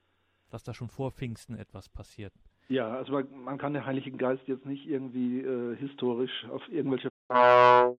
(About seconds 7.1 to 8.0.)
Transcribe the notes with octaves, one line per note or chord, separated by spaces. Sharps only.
B2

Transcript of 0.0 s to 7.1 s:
Dass da schon vor Pfingsten etwas passiert. Ja, also man, kann den Heiligen Geist jetzt nicht irgendwie äh, historisch auf irgendwelche